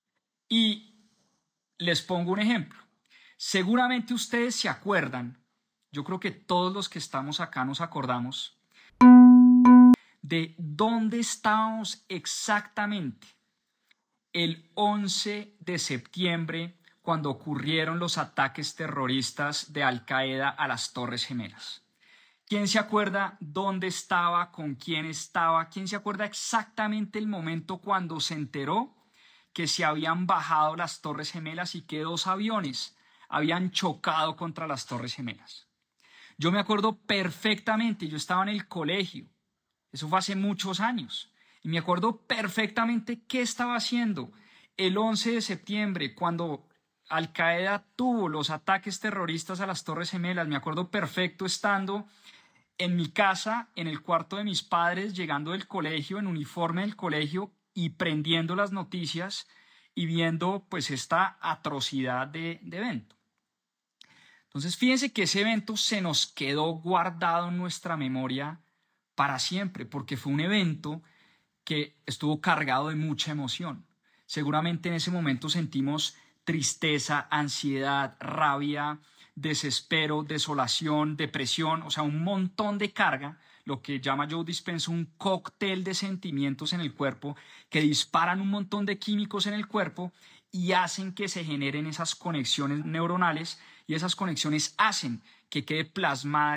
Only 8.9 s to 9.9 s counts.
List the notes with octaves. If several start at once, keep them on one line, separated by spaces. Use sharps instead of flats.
B3
B3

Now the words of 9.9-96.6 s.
de dónde estábamos exactamente el 11 de septiembre cuando ocurrieron los ataques terroristas de Al Qaeda a las Torres Gemelas. ¿Quién se acuerda dónde estaba, con quién estaba? ¿Quién se acuerda exactamente el momento cuando se enteró que se habían bajado las Torres Gemelas y que dos aviones habían chocado contra las Torres Gemelas? Yo me acuerdo perfectamente, yo estaba en el colegio, eso fue hace muchos años, y me acuerdo perfectamente qué estaba haciendo el 11 de septiembre cuando Al Qaeda tuvo los ataques terroristas a las Torres Gemelas. Me acuerdo perfecto estando en mi casa, en el cuarto de mis padres, llegando del colegio, en uniforme del colegio y prendiendo las noticias y viendo pues esta atrocidad de, de evento. Entonces fíjense que ese evento se nos quedó guardado en nuestra memoria para siempre, porque fue un evento que estuvo cargado de mucha emoción. Seguramente en ese momento sentimos tristeza, ansiedad, rabia, desespero, desolación, depresión, o sea, un montón de carga, lo que llama Joe Dispensa un cóctel de sentimientos en el cuerpo que disparan un montón de químicos en el cuerpo y hacen que se generen esas conexiones neuronales y esas conexiones hacen que quede plasmada